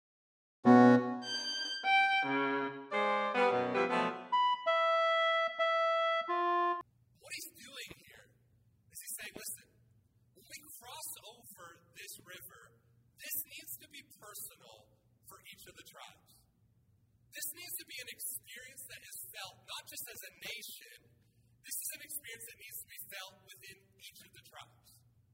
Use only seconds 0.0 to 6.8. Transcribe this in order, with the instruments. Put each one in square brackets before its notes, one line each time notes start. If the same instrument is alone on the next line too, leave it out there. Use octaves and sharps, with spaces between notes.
[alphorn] B2 [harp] B3 [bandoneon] C#4 F#4 [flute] F#5
[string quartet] G6
G5
C#3
[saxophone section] G#3 C5 D5
G3 B3
F#2 B2 F#3
F3 G3 B3 E4 G4 B4
B2 F3 F#3 A3 B3
[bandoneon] B5
E5
E5
F4